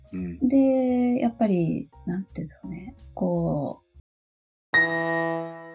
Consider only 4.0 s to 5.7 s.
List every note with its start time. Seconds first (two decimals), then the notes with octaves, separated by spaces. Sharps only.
4.74 E3 A#6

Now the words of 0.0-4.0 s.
うん。で、やっぱり、なんていうんだろうね、こ